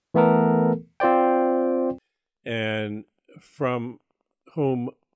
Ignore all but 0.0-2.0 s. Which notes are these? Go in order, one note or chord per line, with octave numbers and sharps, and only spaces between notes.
E3 A3 B3 A4 A#4
C4 F4 C5 D5 G5